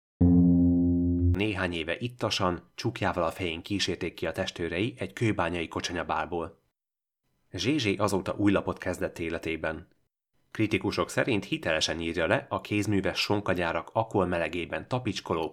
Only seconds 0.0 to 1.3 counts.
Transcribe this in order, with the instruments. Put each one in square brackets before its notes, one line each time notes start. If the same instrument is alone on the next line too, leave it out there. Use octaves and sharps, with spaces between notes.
[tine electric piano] F2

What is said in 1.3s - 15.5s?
néhány éve ittasan, csukjával a fején kísérték ki a testőrei egy kőbányai kocsonyabálból. Zsézsé azóta új lapot kezdett életében. Kritikusok szerint hitelesen írja le a kézműves sonkagyárak akkor melegében tapicskoló